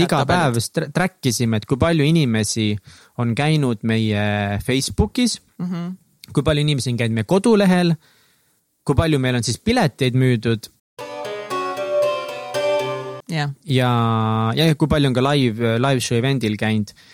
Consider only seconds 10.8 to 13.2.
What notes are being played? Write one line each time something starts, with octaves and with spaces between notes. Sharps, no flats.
B3 D4
G#3
C#4 F#4
G3
C4 F4
B3
D4 G4
C3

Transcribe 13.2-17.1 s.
yeah. ja, ja kui palju on ka live, live show event'il käinud.